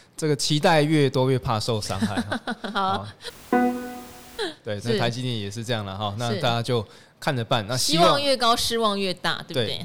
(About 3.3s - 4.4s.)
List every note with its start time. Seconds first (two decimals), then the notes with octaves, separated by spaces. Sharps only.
3.52 B3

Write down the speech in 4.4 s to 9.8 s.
对，那台积电也是这样了哈。那大家就看着办。那希望越高，失望越大，对不对？